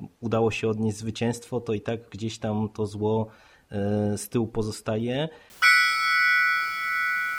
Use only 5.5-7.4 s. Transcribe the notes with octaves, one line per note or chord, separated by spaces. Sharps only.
E6 F#6 B6 C#7 D7